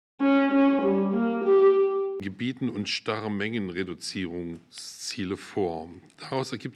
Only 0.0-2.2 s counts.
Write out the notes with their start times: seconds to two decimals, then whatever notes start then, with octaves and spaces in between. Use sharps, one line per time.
0.21 C#4
0.52 C#4
0.82 G3
1.13 A#3
1.44 G4